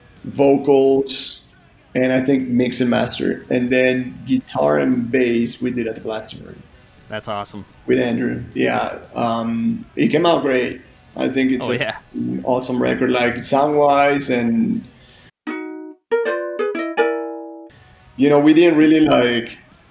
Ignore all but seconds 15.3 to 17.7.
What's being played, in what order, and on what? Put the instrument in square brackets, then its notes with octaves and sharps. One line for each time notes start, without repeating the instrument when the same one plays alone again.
[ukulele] D#4 F4 F#4
A#4
F4 B4 C5 D5
G#4 B4
E4 D#5
E4 A#4 D5 G#5